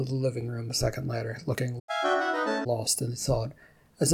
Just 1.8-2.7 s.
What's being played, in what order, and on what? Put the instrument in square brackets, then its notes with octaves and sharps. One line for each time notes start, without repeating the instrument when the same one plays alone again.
[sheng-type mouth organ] E5 F5 G#5
D4 F#4 E5 G5
E4 E5 F#5
D#4 B4 D#5
A3 C#4 A5